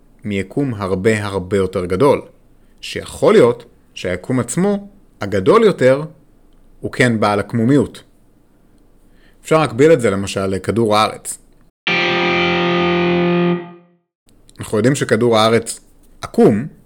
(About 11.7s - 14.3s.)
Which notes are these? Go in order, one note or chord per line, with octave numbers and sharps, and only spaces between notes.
F3 G4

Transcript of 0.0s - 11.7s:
מיקום הרבה הרבה יותר גדול, שיכול להיות שהיקום עצמו, הגדול יותר, הוא כן בעל עקמומיות. אפשר להקביל את זה למשל לכדור הארץ.